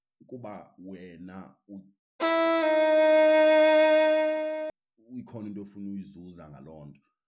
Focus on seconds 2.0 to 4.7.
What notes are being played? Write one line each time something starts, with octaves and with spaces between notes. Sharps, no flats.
E4
D#4